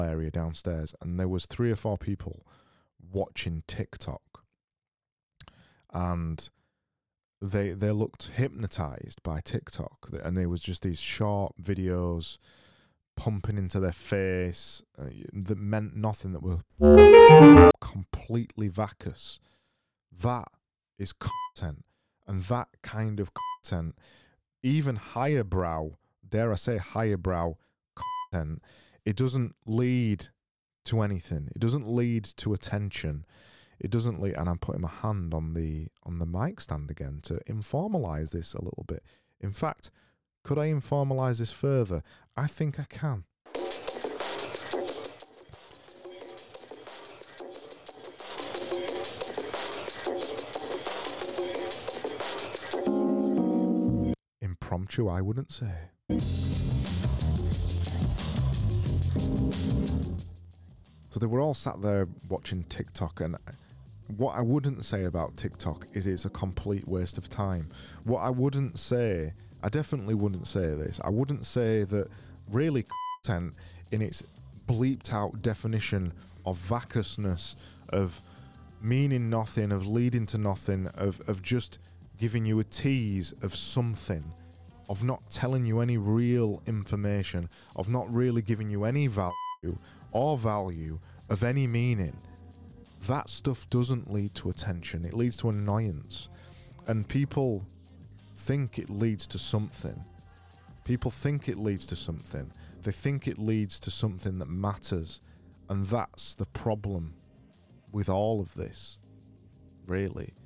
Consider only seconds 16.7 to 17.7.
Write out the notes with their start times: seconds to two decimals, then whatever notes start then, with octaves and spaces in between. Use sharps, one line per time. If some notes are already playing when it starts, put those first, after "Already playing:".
16.81 D2
16.97 G#4
17.13 A#4
17.29 D#3
17.40 D4
17.55 F2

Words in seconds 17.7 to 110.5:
completely vacuous. That is content, and that kind of content, even higher brow, dare I say higher brow content, it doesn't lead to anything. It doesn't lead to attention. It doesn't lead, and I'm putting my hand on the on the mic stand again to informalize this a little bit. In fact, could I informalize this further? I think I can. Impromptu, I wouldn't say. So they were all sat there watching TikTok, and what I wouldn't say about TikTok is it's a complete waste of time. What I wouldn't say, I definitely wouldn't say this. I wouldn't say that really content in its bleeped out definition of vacuousness, of meaning nothing, of leading to nothing, of, of just giving you a tease of something, of not telling you any real information, of not really giving you any value or value of any meaning. That stuff doesn't lead to attention, it leads to annoyance. And people think it leads to something. People think it leads to something. They think it leads to something that matters. And that's the problem with all of this. Really.